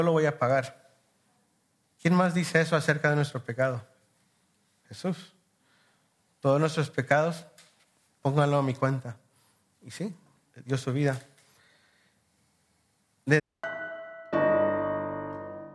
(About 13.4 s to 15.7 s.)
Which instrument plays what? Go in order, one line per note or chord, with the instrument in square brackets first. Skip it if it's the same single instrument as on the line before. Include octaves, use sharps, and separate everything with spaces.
[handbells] E5 [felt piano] F#6
[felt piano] G1 D5 C#6 [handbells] E4 D#5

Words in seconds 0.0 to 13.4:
lo voy a pagar. ¿Quién más dice eso acerca de nuestro pecado? Jesús. Todos nuestros pecados, pónganlo a mi cuenta. Y sí, dio su vida. Le